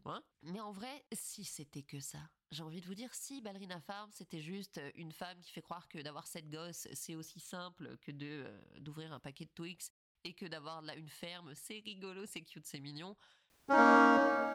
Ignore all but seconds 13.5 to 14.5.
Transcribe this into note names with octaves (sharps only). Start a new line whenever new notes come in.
A#3 C#4 D#4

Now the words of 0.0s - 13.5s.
Hein. Mais en vrai, si c'était que ça. J'ai envie de vous dire, si Ballerina Farm, c'était juste euh, une femme qui fait croire que d'avoir sept gosses, c'est aussi simple que de euh, d'ouvrir un paquet de Twix et que d'avoir là une ferme, c'est rigolo, c'est cute, c'est mignon.